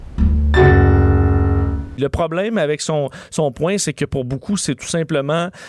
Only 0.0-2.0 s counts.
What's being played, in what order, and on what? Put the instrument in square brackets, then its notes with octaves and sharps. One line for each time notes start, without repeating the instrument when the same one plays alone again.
[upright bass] D2 D4
[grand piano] F#1 F#4 A6